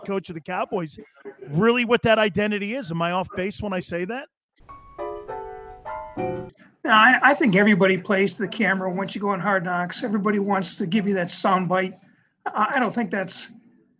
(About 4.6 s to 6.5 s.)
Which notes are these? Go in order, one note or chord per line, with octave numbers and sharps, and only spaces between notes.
C#6
F4 G#4 D5 B5
G4 A4 B4 F#5 A5
D#5 A5 B5 C6 F6
E1 G#2 F3 F#4 F#5 D7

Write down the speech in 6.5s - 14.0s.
No, I, I think everybody plays to the camera once you go on Hard Knocks. Everybody wants to give you that sound bite. I, I don't think that's.